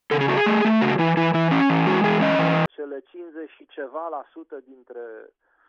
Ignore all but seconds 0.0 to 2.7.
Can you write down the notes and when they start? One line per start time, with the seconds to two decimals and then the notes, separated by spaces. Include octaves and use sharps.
0.11 C#3 A4
0.20 G#4
0.28 A3 F#4
0.37 G#4
0.46 A3
0.65 A3
0.81 C#3 F#4
0.99 E3 E4
1.17 E3 E4
1.34 E3 E4
1.51 C#4
1.70 E3
1.86 G#3 F#4
2.04 E3 G#4
2.21 C#4 D#5
2.39 E3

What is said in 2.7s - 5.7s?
cele 50 și ceva la sută dintre